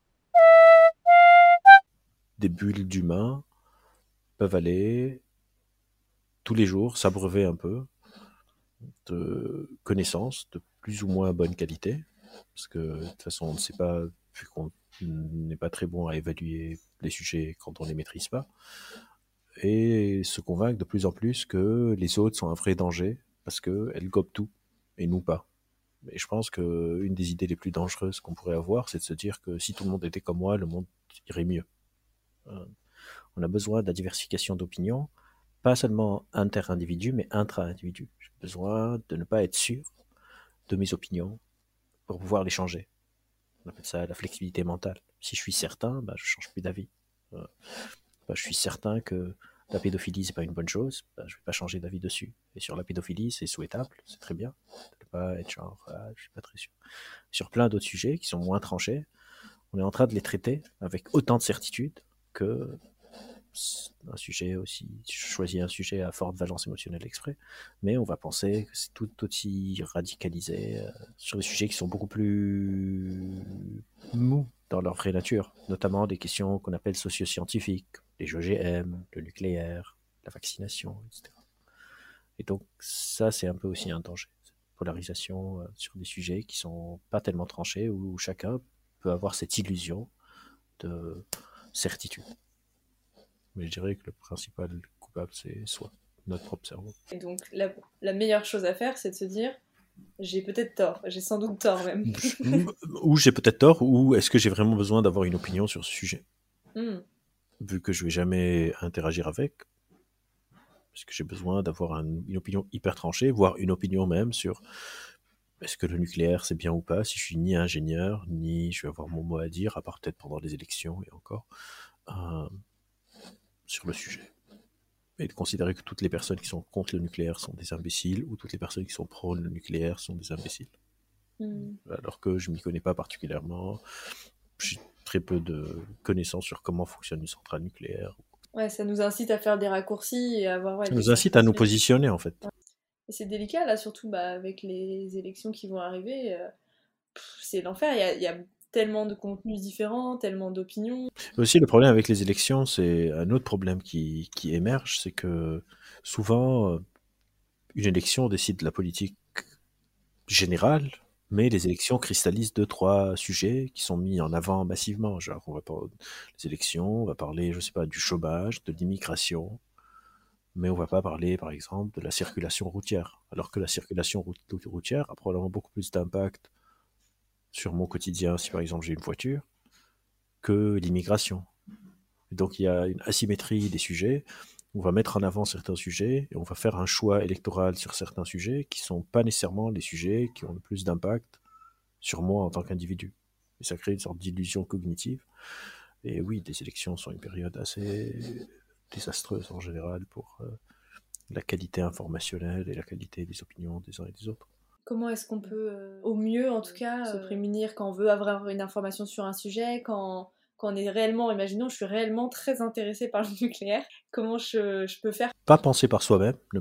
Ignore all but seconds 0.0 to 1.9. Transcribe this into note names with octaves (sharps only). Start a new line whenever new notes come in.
F5
E5
F5
G5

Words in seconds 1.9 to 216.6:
des bulles d'humains peuvent aller tous les jours s'abreuver un peu de connaissances de plus ou moins bonne qualité, parce que de toute façon, on ne sait pas, vu qu'on n'est pas très bon à évaluer les sujets quand on ne les maîtrise pas, et se convaincre de plus en plus que les autres sont un vrai danger, parce qu'elles gobent tout, et nous pas. Et je pense que une des idées les plus dangereuses qu'on pourrait avoir, c'est de se dire que si tout le monde était comme moi, le monde irait mieux. Euh, on a besoin de la diversification d'opinions, pas seulement inter-individu, mais intra-individu. J'ai besoin de ne pas être sûr de mes opinions pour pouvoir les changer. On appelle ça la flexibilité mentale. Si je suis certain, bah, je change plus d'avis. Bah, je suis certain que la pédophilie c'est pas une bonne chose, bah, je vais pas changer d'avis dessus. Et sur la pédophilie, c'est souhaitable, c'est très bien. De pas être genre, ah, suis pas très sûr. Sur plein d'autres sujets qui sont moins tranchés, on est en train de les traiter avec autant de certitude que un sujet aussi, je choisis un sujet à forte valence émotionnelle exprès, mais on va penser que c'est tout aussi radicalisé euh, sur des sujets qui sont beaucoup plus mous dans leur vraie nature, notamment des questions qu'on appelle socio-scientifiques, les OGM, le nucléaire, la vaccination, etc. Et donc ça, c'est un peu aussi un danger, cette polarisation euh, sur des sujets qui sont pas tellement tranchés, où chacun peut avoir cette illusion de certitude. Mais je dirais que le principal coupable c'est soi, notre propre cerveau. Et donc, la meilleure chose à faire, c'est de se dire j'ai peut-être tort, j'ai sans doute tort même. ou j'ai peut-être tort, ou est-ce que j'ai vraiment besoin d'avoir une opinion sur ce sujet? Hmm. Vu que je vais jamais interagir avec, est-ce que j'ai besoin d'avoir un- une opinion hyper tranchée, voire une opinion même sur est-ce que le nucléaire c'est bien ou pas, si je suis ni ingénieur, ni je vais avoir mon mot à dire, à part peut-être pendant les élections et encore, euh, sur le sujet. Et de considérer que toutes les personnes qui sont contre le nucléaire sont des imbéciles, ou toutes les personnes qui sont pro le nucléaire sont des imbéciles. Hmm. Alors que je m'y connais pas particulièrement, j'ai très peu de connaissances sur comment fonctionne une centrale nucléaire. Ouais, ça nous incite à faire des raccourcis et à avoir. ouais, Ça nous incite à nous positionner en fait. Et c'est délicat là, surtout bah, avec les élections qui vont arriver. euh, c'est l'enfer. Il y a, il y a tellement de contenus différents, tellement d'opinions. Aussi, le problème avec les élections, c'est un autre problème qui, qui émerge, c'est que souvent, euh, une élection décide de la politique générale, mais les élections cristallisent deux, trois sujets qui sont mis en avant massivement. Genre, on va parler des élections, on va parler, je sais pas, du chômage, de l'immigration, mais on va pas parler, par exemple, de la circulation routière. Alors que la circulation rout- routière a probablement beaucoup plus d'impact sur mon quotidien, si par exemple j'ai une voiture, que l'immigration. Donc il y a une asymétrie des sujets. On va mettre en avant certains sujets et on va faire un choix électoral sur certains sujets qui sont pas nécessairement les sujets qui ont le plus d'impact sur moi en tant qu'individu. Et ça crée une sorte d'illusion cognitive. Et oui, les élections sont une période assez désastreuse en général pour euh, la qualité informationnelle et la qualité des opinions des uns et des autres. Comment est-ce qu'on peut, euh, au mieux en tout cas, se prémunir quand on veut avoir une information sur un sujet, quand, quand on est réellement, imaginons, je suis réellement très intéressée par le nucléaire, comment je, je peux faire Pas penser par soi-même, ne